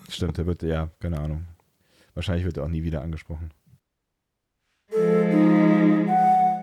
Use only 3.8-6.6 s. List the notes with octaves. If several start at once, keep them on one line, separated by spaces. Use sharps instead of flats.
F3 G#3 A4
D#4
F#5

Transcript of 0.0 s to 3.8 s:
Stimmt, der wird, ja, keine Ahnung. Wahrscheinlich wird er auch nie wieder angesprochen.